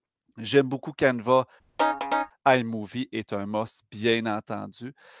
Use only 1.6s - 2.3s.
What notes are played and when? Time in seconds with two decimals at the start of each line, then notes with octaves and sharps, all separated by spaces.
1.79 C#3 C#4 D#4
2.01 C#3
2.12 C#4 D#4